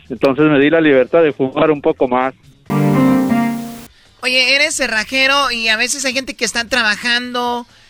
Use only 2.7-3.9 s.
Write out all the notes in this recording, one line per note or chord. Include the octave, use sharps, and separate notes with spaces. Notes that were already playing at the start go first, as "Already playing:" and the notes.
Already playing: D3 G3 A#3
C4
A#3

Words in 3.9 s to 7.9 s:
Oye, eres cerrajero y a veces hay gente que está trabajando.